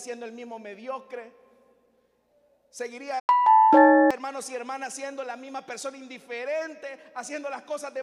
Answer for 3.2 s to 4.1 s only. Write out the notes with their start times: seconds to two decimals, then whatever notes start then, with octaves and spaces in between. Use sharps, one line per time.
3.29 B5
3.46 A5
3.73 D#4 C#5 G#5 A6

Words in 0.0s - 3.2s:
siendo el mismo mediocre? Seguiría,